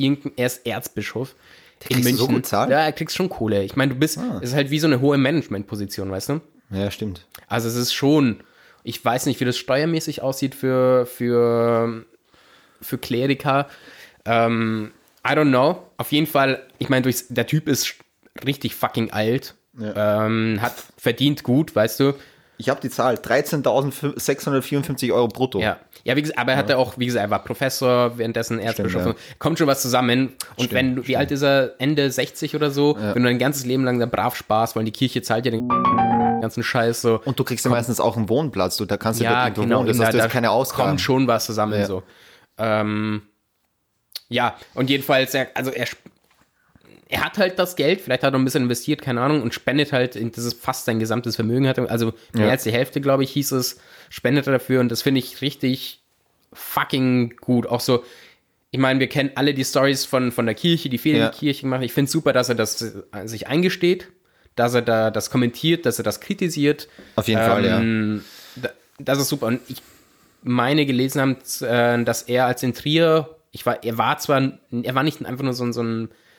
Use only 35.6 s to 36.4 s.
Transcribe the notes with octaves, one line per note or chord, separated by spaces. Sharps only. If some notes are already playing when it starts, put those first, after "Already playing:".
Already playing: B2
F#3 D6
C#6
A#2
G5
A#3 G#5
F#5
G5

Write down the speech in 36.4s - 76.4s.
ganzen Scheiß so. Und du kriegst ja meistens auch einen Wohnplatz, du, da kannst du ja, genau, wohnen, das heißt, da, da keine Ausgaben. kommt schon was zusammen so. Ähm, ja, und jedenfalls, also er er hat halt das Geld, vielleicht hat er ein bisschen investiert, keine Ahnung, und spendet halt, das ist fast sein gesamtes Vermögen hat, also mehr ja. als die Hälfte, glaube ich, hieß es, spendet er dafür und das finde ich richtig fucking gut. Auch so, ich meine, wir kennen alle die Stories von, von der Kirche, die Fehler ja. der Kirche gemacht. Ich finde es super, dass er das äh, sich eingesteht, dass er da das kommentiert, dass er das kritisiert. Auf jeden ähm, Fall, ja. Ähm, das ist super. Und ich meine gelesen haben, äh, dass er als in Trier, ich war, er war zwar, er war nicht einfach nur so, so ein